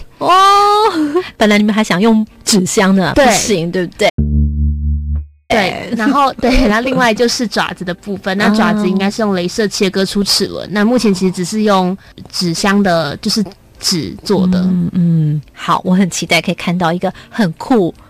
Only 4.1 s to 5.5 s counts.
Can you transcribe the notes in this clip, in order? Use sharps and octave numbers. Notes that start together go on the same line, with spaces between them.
D2